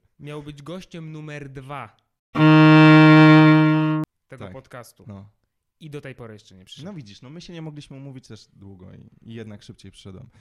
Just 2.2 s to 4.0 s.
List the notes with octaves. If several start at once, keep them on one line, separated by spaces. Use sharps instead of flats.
D#3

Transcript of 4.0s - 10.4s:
tego Tak. podcastu. No. I do tej pory jeszcze nie przyszedł. no widzisz, no my się nie mogliśmy umówić też długo i, i jednak szybciej przyszedłem.